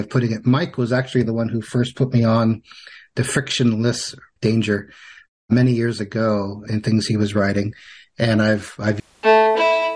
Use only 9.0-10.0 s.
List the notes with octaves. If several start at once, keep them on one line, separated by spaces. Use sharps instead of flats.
A3
E4